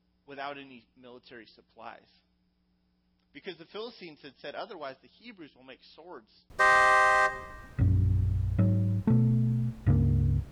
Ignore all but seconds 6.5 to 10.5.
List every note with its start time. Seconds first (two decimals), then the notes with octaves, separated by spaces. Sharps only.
6.59 G4 C5 D#5
7.79 A#1 F#2
8.58 G#2 F#3
9.07 B2 A3
9.86 C#2 G2 C#3 A#3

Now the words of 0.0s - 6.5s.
without any military supplies. Because the Philistines had said otherwise, the Hebrews will make swords